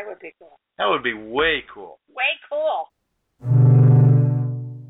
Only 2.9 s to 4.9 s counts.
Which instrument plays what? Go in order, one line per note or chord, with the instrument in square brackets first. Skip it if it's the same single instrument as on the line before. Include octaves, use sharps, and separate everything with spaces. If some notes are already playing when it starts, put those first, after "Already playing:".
[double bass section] B2 D3